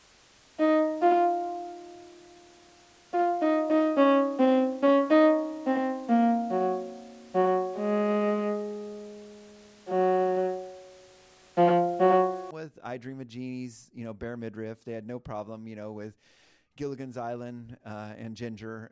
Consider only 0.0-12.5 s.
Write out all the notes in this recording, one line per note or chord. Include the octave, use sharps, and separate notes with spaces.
D#4
F4
F4
D#4
D#4
C#4
C4
C#4
D#4
C4
A#3
F#3
F#3
G#3
F#3
F3
F#3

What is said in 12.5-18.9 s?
with I Dream of Jeannie's, you know, bare midriff. They had no problem, you know, with Gilligan's Island uh, and Ginger.